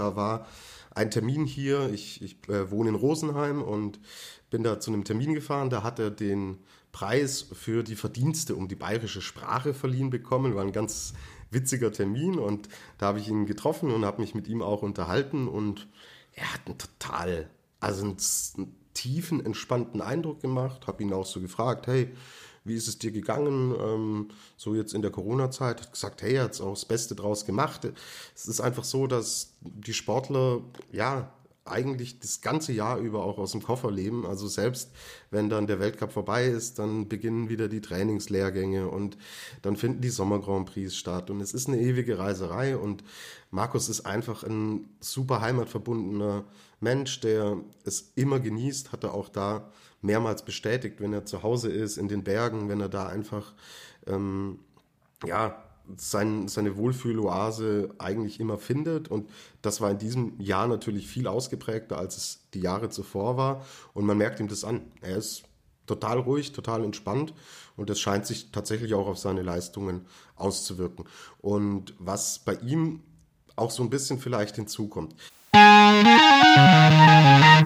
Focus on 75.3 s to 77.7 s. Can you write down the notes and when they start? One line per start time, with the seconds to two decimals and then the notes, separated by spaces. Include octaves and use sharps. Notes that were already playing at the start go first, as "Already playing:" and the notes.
75.54 G#3 G#5
76.05 A#3 G#5
76.15 D#4 A#5
76.23 G#5
76.31 C#4
76.40 D#4 F#5
76.56 C#3
76.66 F#3
76.73 D#3
76.90 D#3
76.99 A#5
77.07 D#3 G#5
77.24 C#3 G#5
77.41 D#3 A#5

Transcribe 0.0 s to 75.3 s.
Da war ein Termin hier. Ich, ich äh, wohne in Rosenheim und bin da zu einem Termin gefahren. Da hat er den Preis für die Verdienste um die bayerische Sprache verliehen bekommen. War ein ganz witziger Termin und da habe ich ihn getroffen und habe mich mit ihm auch unterhalten und er hat einen total, also einen, einen tiefen, entspannten Eindruck gemacht. Habe ihn auch so gefragt, hey, wie ist es dir gegangen, ähm, so jetzt in der Corona-Zeit, hat gesagt, hey, er hat auch das Beste draus gemacht. Es ist einfach so, dass die Sportler, ja, eigentlich das ganze Jahr über auch aus dem Koffer leben. Also selbst wenn dann der Weltcup vorbei ist, dann beginnen wieder die Trainingslehrgänge und dann finden die Sommer Grand Prix statt und es ist eine ewige Reiserei und Markus ist einfach ein super heimatverbundener Mensch, der es immer genießt, hat er auch da mehrmals bestätigt, wenn er zu Hause ist, in den Bergen, wenn er da einfach, ähm, ja, sein, seine Wohlfühloase eigentlich immer findet. Und das war in diesem Jahr natürlich viel ausgeprägter, als es die Jahre zuvor war. Und man merkt ihm das an. Er ist total ruhig, total entspannt und das scheint sich tatsächlich auch auf seine Leistungen auszuwirken. Und was bei ihm auch so ein bisschen vielleicht hinzukommt.